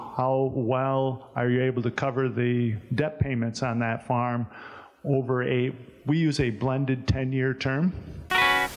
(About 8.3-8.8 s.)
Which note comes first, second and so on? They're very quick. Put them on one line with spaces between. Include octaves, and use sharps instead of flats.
F#4 A#4 B4 C#4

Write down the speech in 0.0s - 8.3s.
how well are you able to cover the debt payments on that farm over a, we use a blended 10-year term.